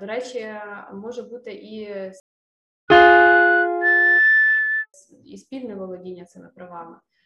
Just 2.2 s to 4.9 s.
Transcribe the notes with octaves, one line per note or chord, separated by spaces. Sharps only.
F4 G#4 F#6
A6